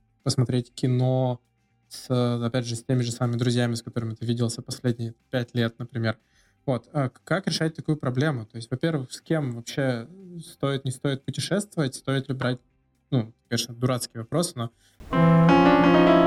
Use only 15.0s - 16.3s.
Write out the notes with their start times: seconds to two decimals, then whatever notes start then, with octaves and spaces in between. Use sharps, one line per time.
15.13 E3 C4
15.47 F3 C#4
15.65 D4
15.83 F3 C#4
15.94 D#4
16.07 E4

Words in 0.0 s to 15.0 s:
посмотреть кино с, опять же, с теми же самыми друзьями, с которыми ты виделся последние пять лет, например. Вот. А как решать такую проблему? То есть, во-первых, с кем вообще стоит, не стоит путешествовать, стоит ли брать, ну, конечно, дурацкий вопрос, но